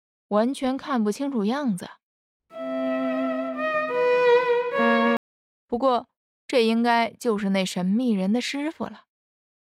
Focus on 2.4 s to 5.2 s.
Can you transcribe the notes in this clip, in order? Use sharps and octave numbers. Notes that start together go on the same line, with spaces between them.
C4 E5
D#5
B4
A#3 C#5